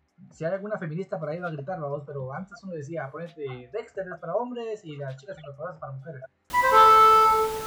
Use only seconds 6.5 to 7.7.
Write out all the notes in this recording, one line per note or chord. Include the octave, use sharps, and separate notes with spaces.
B5
C5
A4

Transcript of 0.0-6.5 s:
si hay alguna feminista por ahí va a gritar, vamos, pero antes uno decía, ponete Dexter es para hombres y las chicas superpoderosas para mujeres.